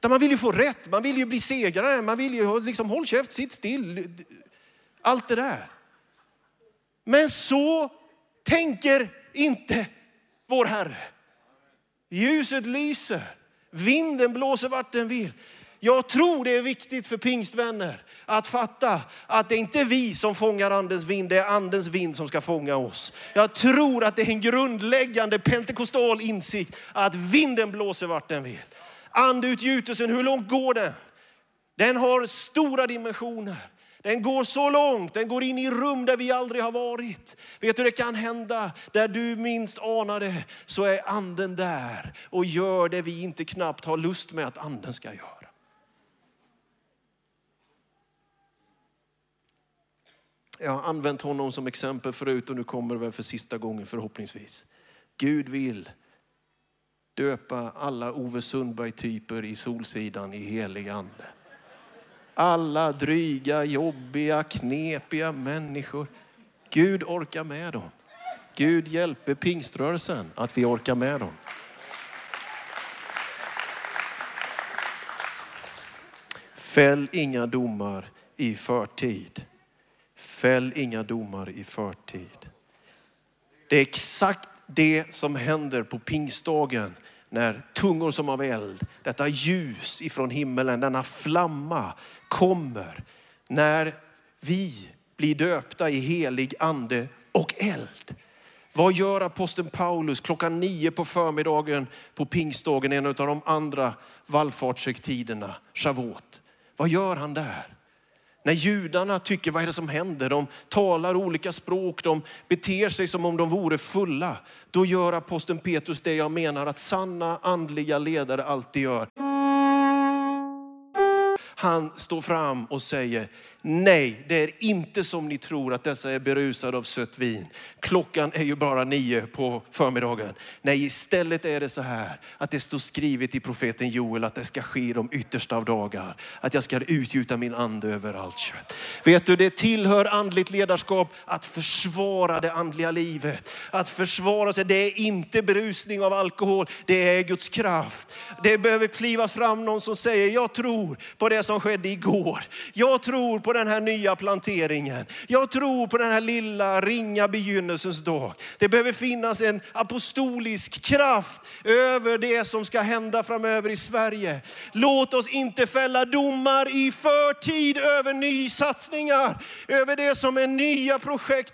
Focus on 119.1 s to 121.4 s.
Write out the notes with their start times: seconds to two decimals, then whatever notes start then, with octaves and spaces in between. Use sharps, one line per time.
119.22 C#4
120.96 G4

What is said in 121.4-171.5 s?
Han står fram och säger, nej det är inte som ni tror att dessa är berusade av sött vin. Klockan är ju bara nio på förmiddagen. Nej, istället är det så här att det står skrivet i profeten Joel att det ska ske i de yttersta av dagar. Att jag ska utgjuta min ande över allt kött. Vet du, det tillhör andligt ledarskap att försvara det andliga livet. Att försvara sig, det är inte berusning av alkohol, det är Guds kraft. Det behöver kliva fram någon som säger, jag tror på det som skedde igår. Jag tror på den här nya planteringen. Jag tror på den här lilla ringa begynnelsens dag. Det behöver finnas en apostolisk kraft över det som ska hända framöver i Sverige. Låt oss inte fälla domar i förtid över nysatsningar, över det som är nya projekt,